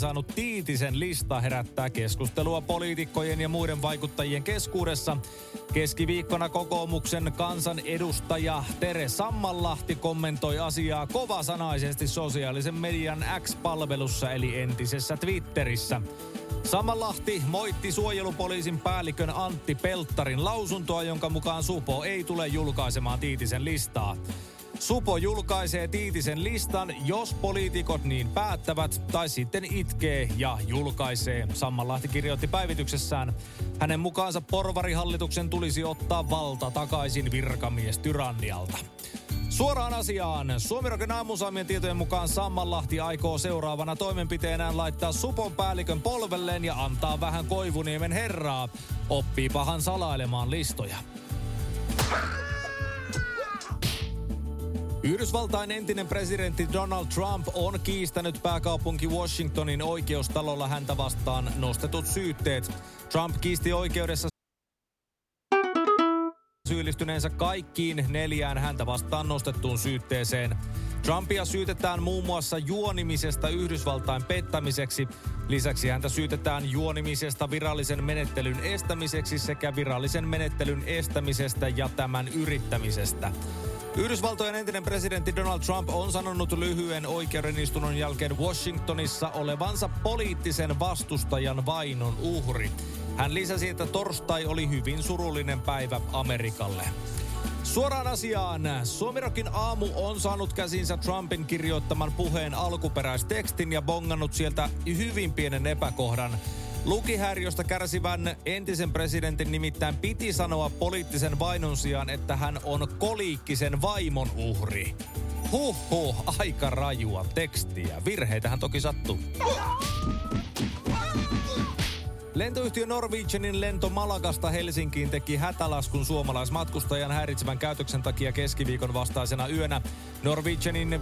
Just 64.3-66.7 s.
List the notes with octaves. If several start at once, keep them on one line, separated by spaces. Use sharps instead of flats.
G4
F#4
E4
G#4
E4